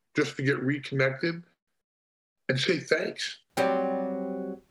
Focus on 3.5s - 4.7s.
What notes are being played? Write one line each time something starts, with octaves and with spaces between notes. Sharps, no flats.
F#3 G3 C4